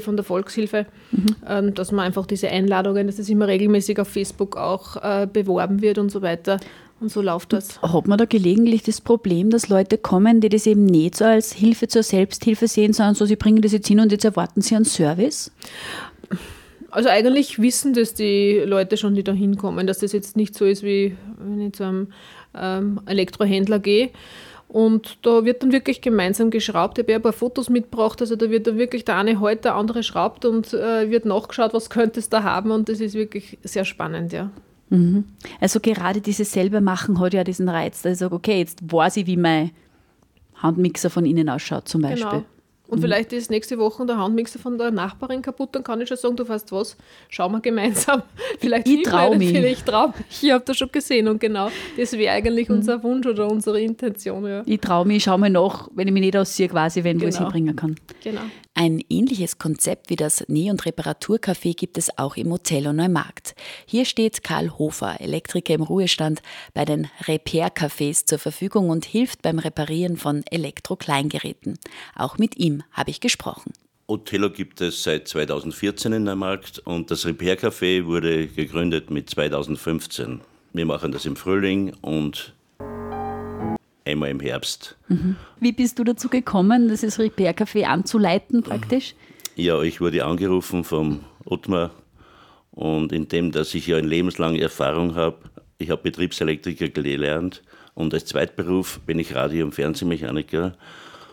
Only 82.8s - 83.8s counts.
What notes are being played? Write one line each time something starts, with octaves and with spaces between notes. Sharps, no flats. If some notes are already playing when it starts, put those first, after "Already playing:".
Already playing: F#1 F#2
G5
A2 E3 F#5